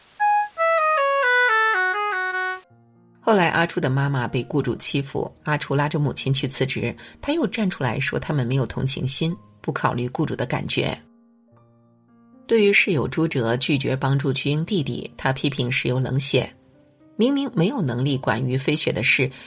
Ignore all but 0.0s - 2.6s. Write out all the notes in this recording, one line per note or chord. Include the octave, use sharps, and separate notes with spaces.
G#5
E5
D#5
C#5
B4
A4
F#4
G#4
F#4
F#4